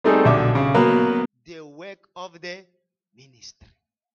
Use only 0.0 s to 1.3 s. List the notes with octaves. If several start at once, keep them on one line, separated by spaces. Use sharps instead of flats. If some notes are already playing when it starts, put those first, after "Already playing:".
G3 A3 C4 D#4 G#4 A4
B1 D3 E5 D6
C#3
F#3 A#3 B3 B4